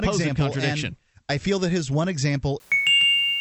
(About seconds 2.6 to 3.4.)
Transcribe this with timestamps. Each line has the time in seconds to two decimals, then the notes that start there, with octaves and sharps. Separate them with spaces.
2.72 C#7
2.87 F7
3.01 F7